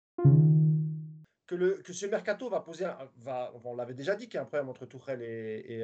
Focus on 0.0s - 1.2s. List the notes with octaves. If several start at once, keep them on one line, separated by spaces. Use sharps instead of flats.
F4
C#3
D#3